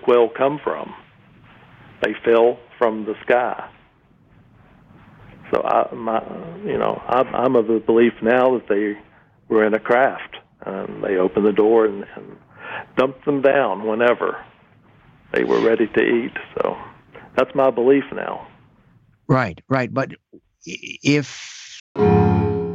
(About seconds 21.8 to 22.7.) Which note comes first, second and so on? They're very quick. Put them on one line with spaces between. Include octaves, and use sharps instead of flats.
C#3 G#2 F2